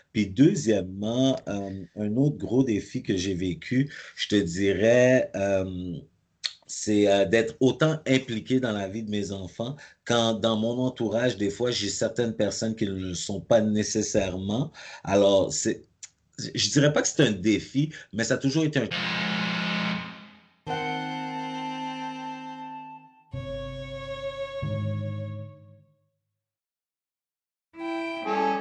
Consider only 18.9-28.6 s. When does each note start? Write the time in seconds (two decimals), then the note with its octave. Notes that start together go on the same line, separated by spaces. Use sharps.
18.91 F2 G#3
20.67 D#3 C4 F#5 A5
23.33 G1 C3 C#5
24.62 G#2 D3 D#3
27.76 E4 G5
28.26 G3 C#4 G#4 A4